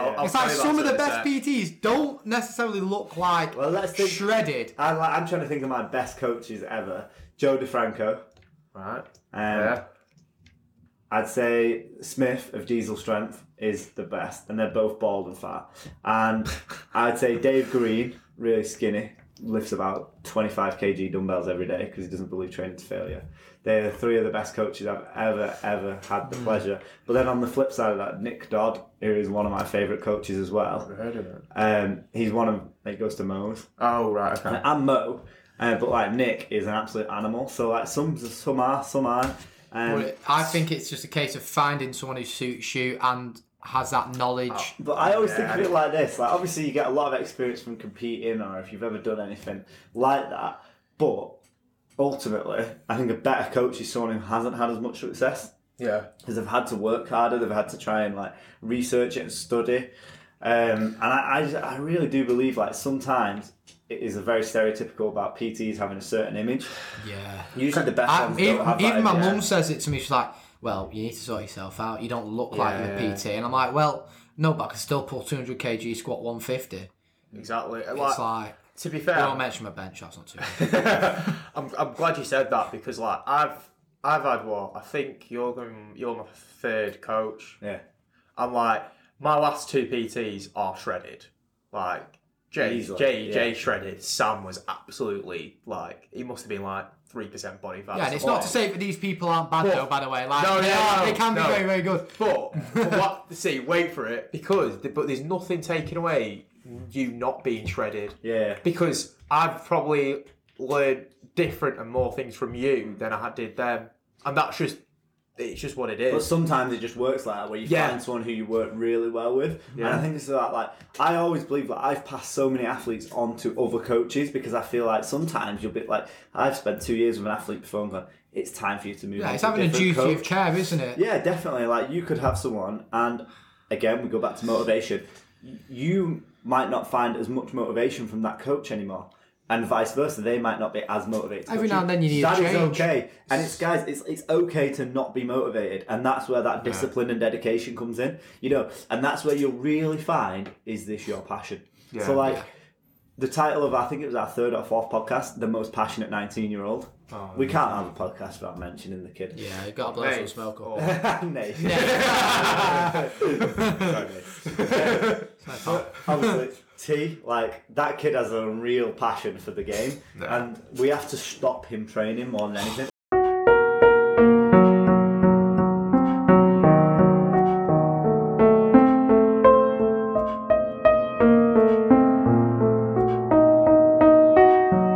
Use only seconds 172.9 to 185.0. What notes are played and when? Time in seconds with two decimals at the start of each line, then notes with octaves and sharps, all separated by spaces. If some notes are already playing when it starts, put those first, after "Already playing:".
173.12 F#4
173.47 A#4
173.82 A#4
174.18 A#3
174.53 F#3
174.87 F#3
175.23 F#3
175.58 F#3
175.93 C4
176.28 F#3
176.63 D#3
176.99 F#3
177.33 F#4
177.69 D#3
178.04 A3
178.39 A3
178.74 C4
179.09 A3
179.44 C5
179.80 A3
180.15 D#5
180.50 D#5
180.85 D#5
181.20 A#3
181.55 A3
181.90 C4
182.26 A#2
182.61 A3
182.96 F#4
183.31 D#4
183.67 D#4
184.01 D#4
184.36 F#4
184.72 F#3